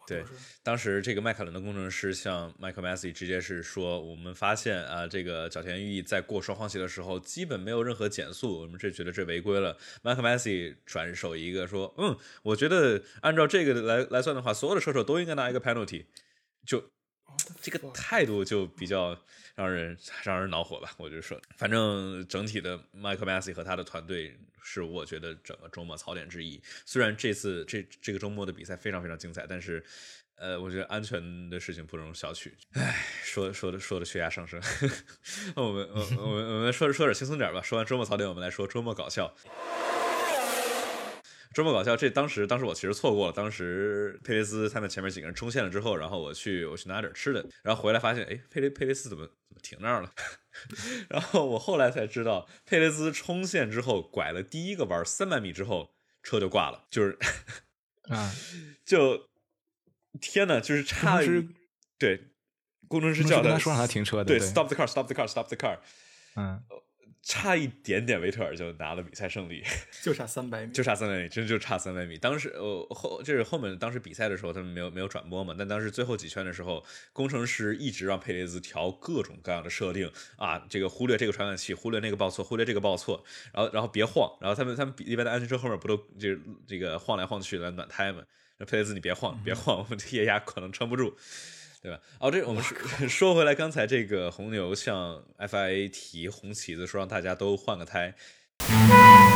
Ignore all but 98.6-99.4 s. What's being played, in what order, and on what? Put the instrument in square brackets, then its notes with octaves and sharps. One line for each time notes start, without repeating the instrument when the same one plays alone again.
[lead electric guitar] A2
[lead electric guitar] G2 [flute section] B4
[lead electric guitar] A2
G2